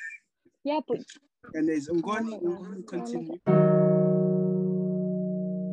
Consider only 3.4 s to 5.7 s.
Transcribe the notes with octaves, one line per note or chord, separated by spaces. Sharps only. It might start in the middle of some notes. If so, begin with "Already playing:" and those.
D#3 F#3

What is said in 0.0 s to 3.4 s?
Yeah, but And there's I'm going Yeah, to yeah. continue.